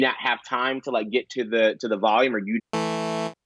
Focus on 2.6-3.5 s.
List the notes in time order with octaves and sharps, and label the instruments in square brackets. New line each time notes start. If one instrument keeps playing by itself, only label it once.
[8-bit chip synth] E3 A3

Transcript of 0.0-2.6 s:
not have time to like get to the to the volume or you